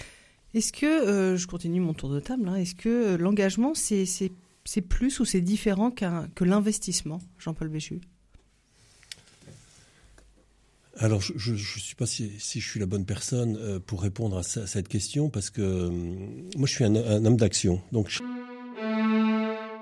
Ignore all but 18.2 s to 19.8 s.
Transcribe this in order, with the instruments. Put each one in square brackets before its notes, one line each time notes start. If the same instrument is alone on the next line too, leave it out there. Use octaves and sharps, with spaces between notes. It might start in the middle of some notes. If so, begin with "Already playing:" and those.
Already playing: [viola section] B3
A3